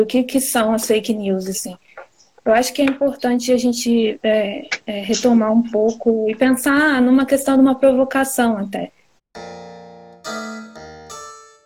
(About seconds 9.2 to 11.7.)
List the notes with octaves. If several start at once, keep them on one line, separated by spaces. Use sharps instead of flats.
F2 A#2
A3 B3 C#4 D#4 D5
D#2
A4 D5